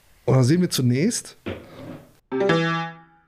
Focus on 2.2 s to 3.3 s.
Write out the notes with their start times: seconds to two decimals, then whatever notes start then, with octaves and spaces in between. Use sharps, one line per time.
2.32 C3
2.40 G3
2.49 E3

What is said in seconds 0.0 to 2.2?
und dann sehen wir zunächst